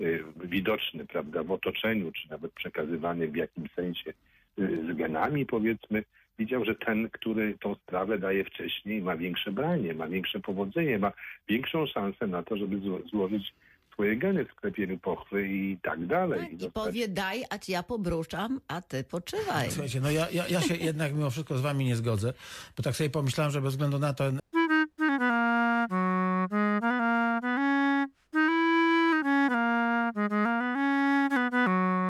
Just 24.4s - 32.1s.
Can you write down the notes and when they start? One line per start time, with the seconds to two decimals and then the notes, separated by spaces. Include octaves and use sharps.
24.54 E4
24.69 D#4
24.99 D#4
25.09 C#4
25.19 B3
25.30 A#3
25.90 F#3
26.51 G#3
26.81 A#3
26.90 B3
26.99 A#3
27.42 B3
27.57 C#4
28.33 D#4
28.48 E4
29.12 D#4
29.23 C#4
29.49 B3
29.54 A#3
30.15 G#3
30.30 G#3
30.45 A#3
30.60 B3
30.75 C#4
31.30 C#4
31.36 B3
31.51 B3
31.67 F#3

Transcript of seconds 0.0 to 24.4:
widoczny, prawda, w otoczeniu, czy nawet przekazywany w jakimś sensie y, z genami, powiedzmy, widział, że ten, który tą strawę daje wcześniej, ma większe branie, ma większe powodzenie, ma większą szansę na to, żeby zło- złożyć swoje geny w sklepieniu pochwy i tak dalej. Tak, I zostać- powie daj, a ja pobruczam, a ty poczywaj. Słuchajcie, no ja, ja, ja się jednak mimo wszystko z wami nie zgodzę, bo tak sobie pomyślałem, że bez względu na to,